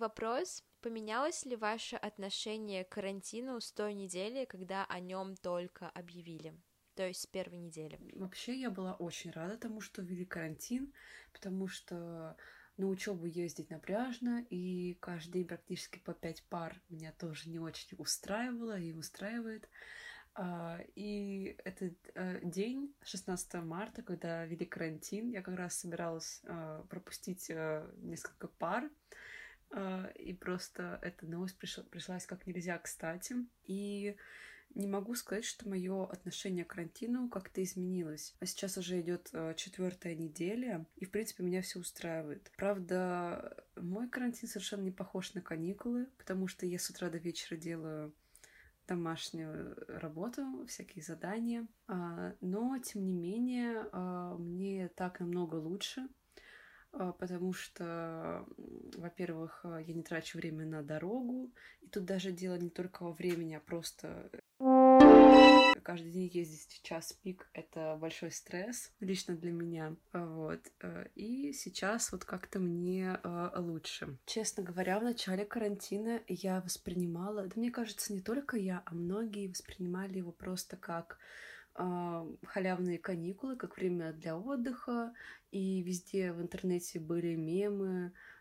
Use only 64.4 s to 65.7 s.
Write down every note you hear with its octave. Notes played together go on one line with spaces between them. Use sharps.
C4
A3 D4 F4
B5 E6